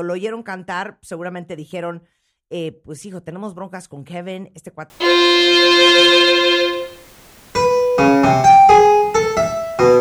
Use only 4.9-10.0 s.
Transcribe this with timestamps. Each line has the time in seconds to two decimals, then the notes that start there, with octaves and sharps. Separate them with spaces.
5.02 F4 C5
7.55 B4
7.98 C#3
8.23 C3
8.44 G5
8.69 G#4
9.15 A4
9.37 E5
9.79 B2